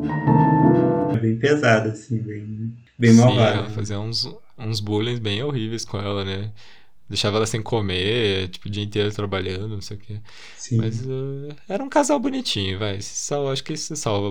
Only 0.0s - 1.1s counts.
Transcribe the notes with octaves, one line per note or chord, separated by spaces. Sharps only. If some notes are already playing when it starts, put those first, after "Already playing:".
Already playing: D#2 D3 A3
A#5
C2 C3 D#3 A3 A5
G2 F3 A3
D3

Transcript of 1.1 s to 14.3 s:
bem pesada, assim, bem, bem Sim, malvada. Ela fazia uns, uns bullying bem horríveis com ela, né? Deixava ela sem comer, tipo, o dia inteiro trabalhando, não sei o quê. Sim. Mas uh, era um casal bonitinho, vai. Sal, acho que isso salva